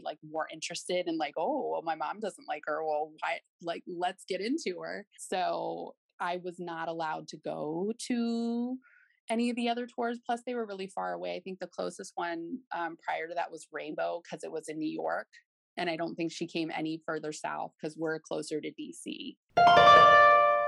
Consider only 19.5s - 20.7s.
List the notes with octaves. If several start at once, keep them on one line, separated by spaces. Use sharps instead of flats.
F5
C6
D5
D6
D5